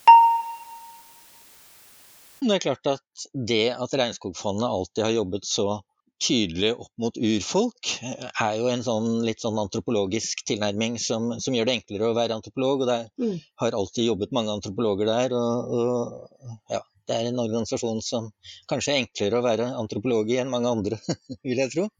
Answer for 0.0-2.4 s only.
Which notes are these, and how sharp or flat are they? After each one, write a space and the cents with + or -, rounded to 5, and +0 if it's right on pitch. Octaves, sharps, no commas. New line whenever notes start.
A#5 -15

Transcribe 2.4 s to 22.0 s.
Det er klart at det at Regnskogfondet alltid har jobbet så tydelig opp mot urfolk, er jo en sånn litt sånn antropologisk tilnærming som, som gjør det enklere å være antropolog. Og det mm. har alltid jobbet mange antropologer der. og, og ja, det er en organisasjon som kanskje er enklere å være antropolog i enn mange andre, vil jeg tro.